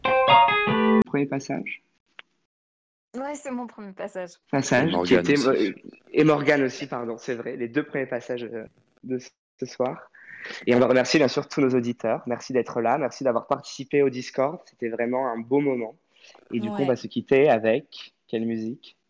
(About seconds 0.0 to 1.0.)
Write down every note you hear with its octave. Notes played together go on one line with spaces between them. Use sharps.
C5 G5
C#5 F5 A#5 D#6
G#4
A3 G4 B4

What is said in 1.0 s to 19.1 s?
premier passage. Ouais, c'est mon premier passage. Passage. Et Morgane qui était, aussi. euh, et Morgane aussi, pardon, c'est vrai. Les deux premiers passages euh, de ce soir. Et on va remercier bien sûr tous nos auditeurs. Merci d'être là. Merci d'avoir participé au Discord. C'était vraiment un beau moment. Et du coup, Ouais. on va se quitter avec quelle musique?